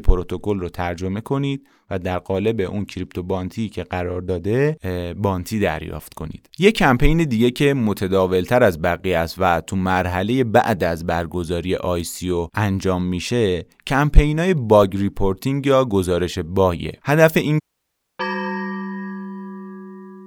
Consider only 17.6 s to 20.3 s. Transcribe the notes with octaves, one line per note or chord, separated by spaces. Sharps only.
G3 F#4 B5 D6 G#6 A#6